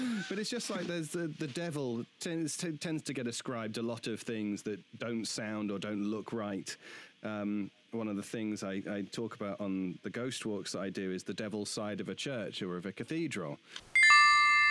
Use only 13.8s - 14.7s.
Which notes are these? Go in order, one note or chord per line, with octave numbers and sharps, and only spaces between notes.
C7
A6
D6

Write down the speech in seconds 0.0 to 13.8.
but it's just like there's the, the devil tends to, tends to get ascribed a lot of things that don't sound or don't look right. Um, one of the things I, I talk about on the ghost walks that I do is the devil's side of a church or of a cathedral.